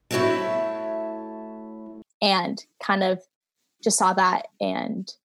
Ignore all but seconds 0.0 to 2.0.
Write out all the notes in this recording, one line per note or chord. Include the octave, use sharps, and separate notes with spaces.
A3 E4 F#4 C#5 E5 A5